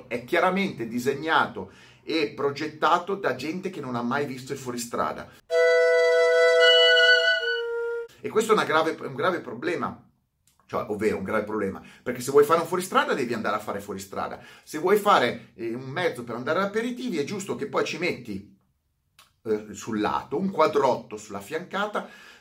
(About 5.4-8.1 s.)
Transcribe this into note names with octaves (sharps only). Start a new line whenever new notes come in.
B4 E5
F#6
A#4